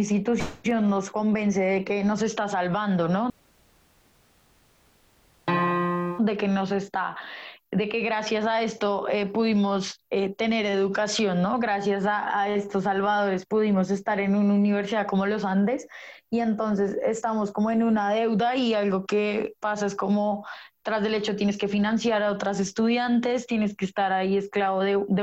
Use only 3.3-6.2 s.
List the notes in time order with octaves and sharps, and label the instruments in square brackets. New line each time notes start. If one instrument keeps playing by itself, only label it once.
[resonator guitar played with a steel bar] F3